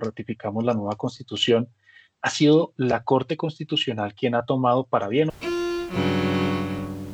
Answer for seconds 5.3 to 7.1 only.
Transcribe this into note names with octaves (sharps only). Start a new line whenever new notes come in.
F4
G2 C#3 F#3